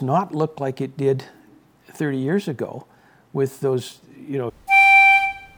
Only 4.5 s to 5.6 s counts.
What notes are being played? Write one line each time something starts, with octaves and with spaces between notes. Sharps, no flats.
G5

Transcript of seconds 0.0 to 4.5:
not look like it did 30 years ago with those, you know,